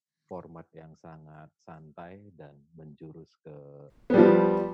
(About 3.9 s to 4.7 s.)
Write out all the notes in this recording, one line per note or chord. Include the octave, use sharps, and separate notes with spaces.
F3 G3 B3